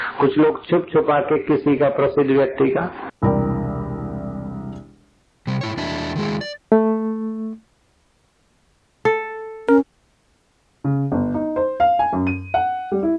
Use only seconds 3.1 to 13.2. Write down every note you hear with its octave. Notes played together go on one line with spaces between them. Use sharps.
E1 C2 E4 A#4 D5 G5
C3 G3
G#2 E4 C#5
E2 D4 E4
D#3 G#3 E4
D5
A3
A4
C#4 A#4
C#3
G1
D#4
C5
F5
G#5
F#2
D#7
F#5
G3
E4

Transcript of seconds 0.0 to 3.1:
कुछ लोग छुप छुपा के किसी का प्रसिद्ध व्यक्ति का,